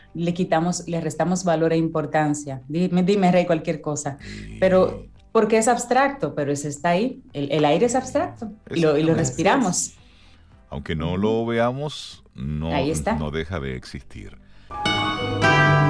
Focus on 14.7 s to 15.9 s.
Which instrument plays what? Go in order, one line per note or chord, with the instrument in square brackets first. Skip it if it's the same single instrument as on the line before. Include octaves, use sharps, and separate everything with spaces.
[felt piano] G#5 D6
[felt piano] G#2 [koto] F#5
[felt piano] C#6 D#6
G#1 B4
[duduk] D3 [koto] E4 G4
[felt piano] G2